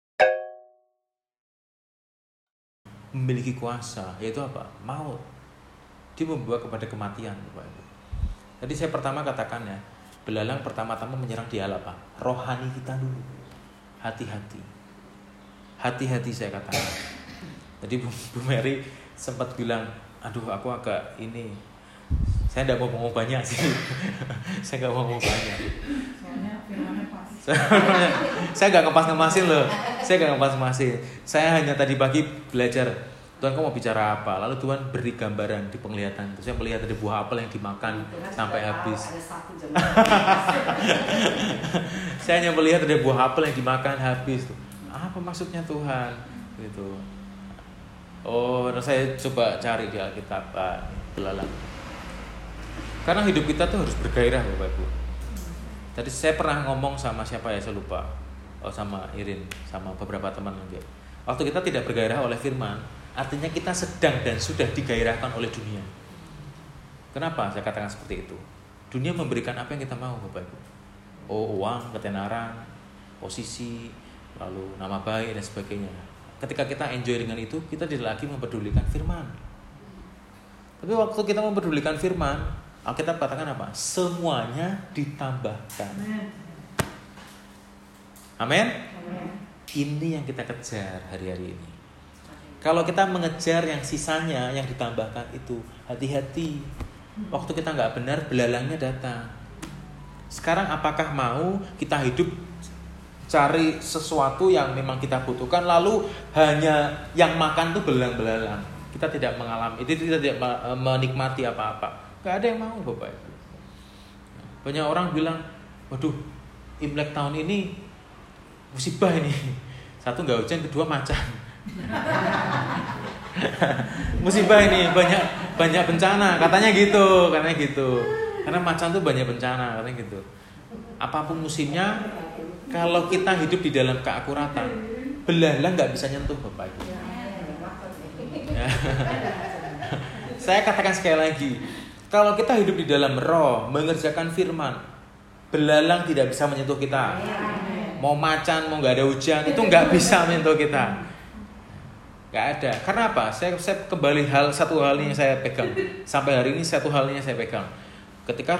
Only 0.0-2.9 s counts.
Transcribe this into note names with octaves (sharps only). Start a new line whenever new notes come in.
F#4 C5 D#5 F#5 G#6